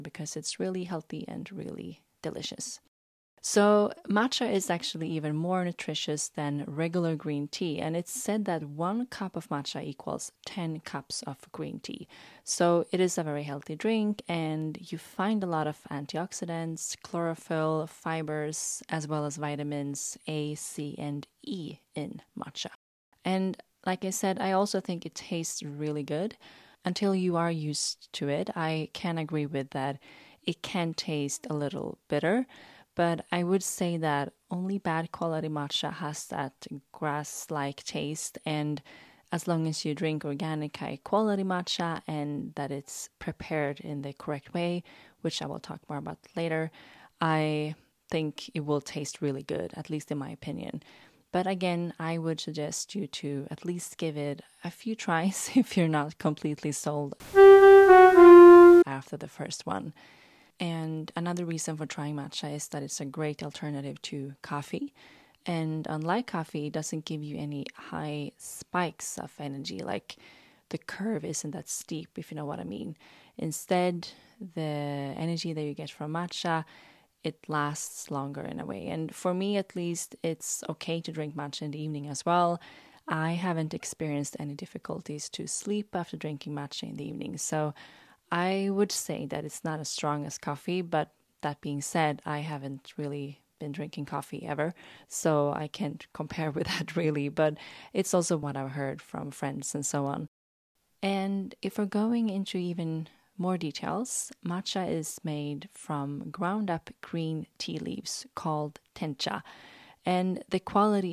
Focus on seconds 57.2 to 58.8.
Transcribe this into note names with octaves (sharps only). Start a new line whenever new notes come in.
G4
G4
F#4
F4